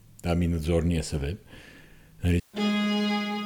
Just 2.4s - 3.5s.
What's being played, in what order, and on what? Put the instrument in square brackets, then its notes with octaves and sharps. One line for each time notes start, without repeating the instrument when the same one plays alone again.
[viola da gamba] G#3 G#4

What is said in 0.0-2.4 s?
там и надзорния съвет. Нали,